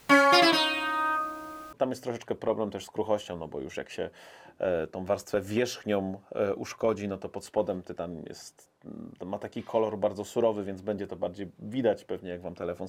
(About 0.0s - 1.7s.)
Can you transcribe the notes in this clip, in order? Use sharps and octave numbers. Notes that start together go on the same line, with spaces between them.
C#4
F4
E4
D#4